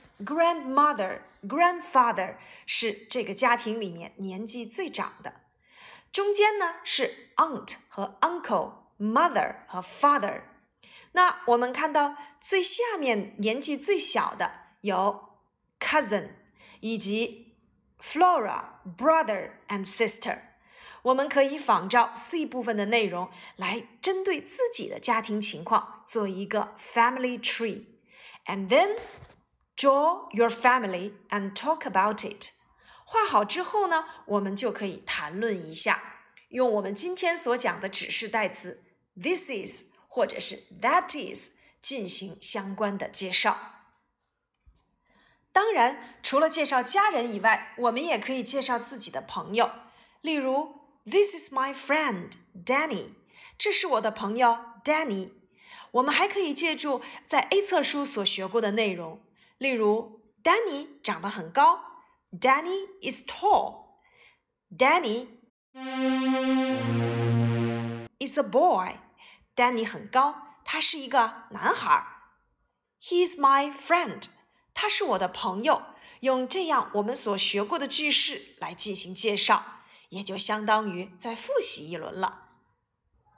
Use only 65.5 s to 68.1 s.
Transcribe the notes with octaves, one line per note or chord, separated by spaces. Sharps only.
C4
A#2